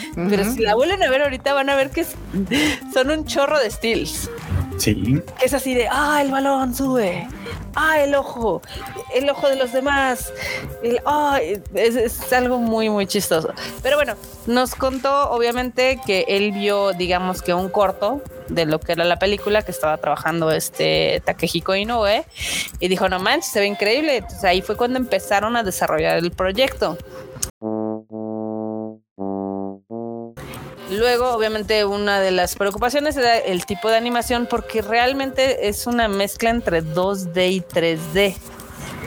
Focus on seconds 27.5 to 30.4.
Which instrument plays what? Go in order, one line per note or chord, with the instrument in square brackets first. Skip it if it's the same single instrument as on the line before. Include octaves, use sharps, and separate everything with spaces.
[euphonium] A2
A2
G2
A#2